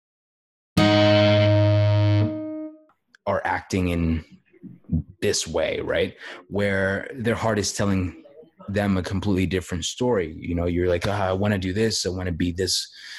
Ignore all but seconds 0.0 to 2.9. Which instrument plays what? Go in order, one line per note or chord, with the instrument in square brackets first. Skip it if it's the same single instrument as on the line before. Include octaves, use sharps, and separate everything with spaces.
[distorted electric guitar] G#2 F#5 [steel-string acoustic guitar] D#4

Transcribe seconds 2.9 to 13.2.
are acting in this way right? Where their heart is telling them a completely different story. You know you're like oh, i want to do this i want to be this